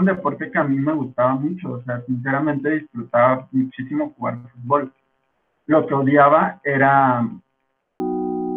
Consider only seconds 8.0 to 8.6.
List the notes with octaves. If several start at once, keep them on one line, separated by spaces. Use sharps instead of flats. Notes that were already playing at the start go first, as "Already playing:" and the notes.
Already playing: F#3 B3 D#4 F#4 G5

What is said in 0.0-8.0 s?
deporte que a mí me gustaba mucho, o sea, sinceramente disfrutaba muchísimo jugar fútbol. Lo que odiaba era